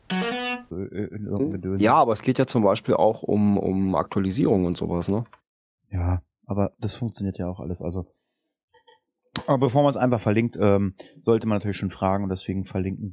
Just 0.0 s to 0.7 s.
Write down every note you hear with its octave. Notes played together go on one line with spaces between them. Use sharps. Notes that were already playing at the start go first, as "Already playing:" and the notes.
F#3
A#3
B3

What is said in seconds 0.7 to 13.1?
äh, in irgendeinem Gedöns. Ja, aber es geht ja zum Beispiel auch um, um Aktualisierung und sowas, ne? Ja, aber das funktioniert ja auch alles. Also, aber bevor man es einfach verlinkt, ähm, sollte man natürlich schon fragen und deswegen verlinken